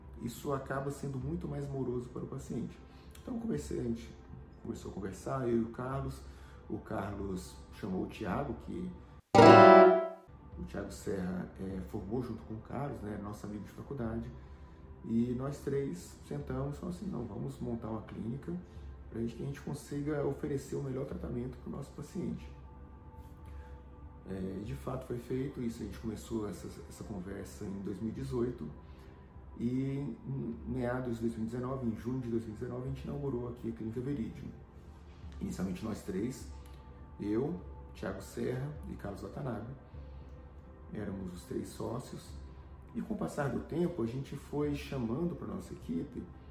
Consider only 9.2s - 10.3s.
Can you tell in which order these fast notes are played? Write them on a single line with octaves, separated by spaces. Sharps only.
G3 A#4 E4 F#3 F4